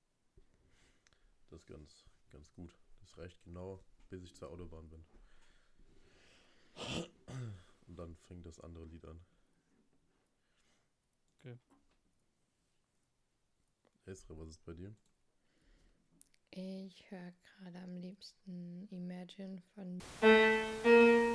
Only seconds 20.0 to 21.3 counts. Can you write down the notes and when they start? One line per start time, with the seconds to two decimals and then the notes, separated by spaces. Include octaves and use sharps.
20.23 A3
20.85 A#3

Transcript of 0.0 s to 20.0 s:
Das ist ganz, ganz gut. Das reicht genau, bis ich zur Autobahn bin. Und dann fängt das andere Lied an. Okay. Esra, was ist bei dir? Ich höre gerade am liebsten Imagine von